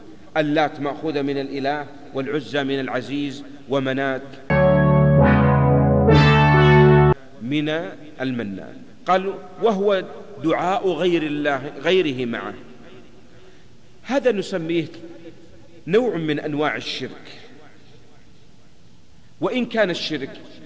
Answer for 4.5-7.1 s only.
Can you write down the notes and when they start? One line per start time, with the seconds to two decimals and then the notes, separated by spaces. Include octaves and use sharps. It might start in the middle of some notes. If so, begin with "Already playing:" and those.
Already playing: D2 D3 F#3 A3 C#5
5.16 E2 C#3 G#3 B3
6.07 D2 D3 A3 A4
6.54 F#4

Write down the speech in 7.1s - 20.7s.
من المنان. قال وهو دعاء غير الله غيره معه. هذا نسميه نوع من أنواع الشرك. وإن كان الشرك